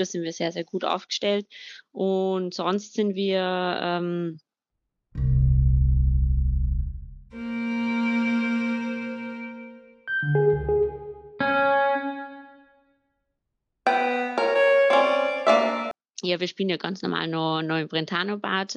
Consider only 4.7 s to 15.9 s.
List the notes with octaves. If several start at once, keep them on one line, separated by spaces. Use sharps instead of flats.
D#1 C2
A#3 A#4 C5
G6
D3
G#4
C#2
G#4
C#4
B3 G5
A#4 C#5
C#5
C4 C#4 D5
A#3 D4 D5 E5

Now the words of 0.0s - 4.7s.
Da sind wir sehr, sehr gut aufgestellt. Und sonst sind wir, ähm,